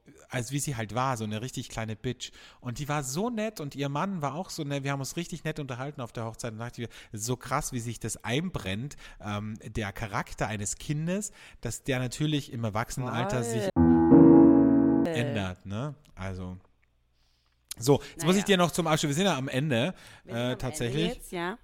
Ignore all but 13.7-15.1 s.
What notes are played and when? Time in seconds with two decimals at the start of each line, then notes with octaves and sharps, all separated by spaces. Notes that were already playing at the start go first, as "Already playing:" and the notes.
13.76 E2
14.11 C#3 E3 A#3 C#4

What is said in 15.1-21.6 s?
ändert, ne? Also. So, jetzt muss Naja. ich dir noch zum Abschluss, wir sind ja am Ende, äh, Ende tatsächlich. Jetzt, ja.